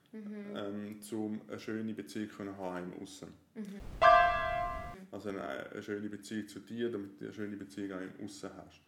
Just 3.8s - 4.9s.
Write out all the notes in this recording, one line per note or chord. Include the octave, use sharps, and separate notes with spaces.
E5 F5 C6 D6 G6 G#6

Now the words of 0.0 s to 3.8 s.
Mhm. ähm, um eine schöne Beziehung zu haben im Aussen. Mhm.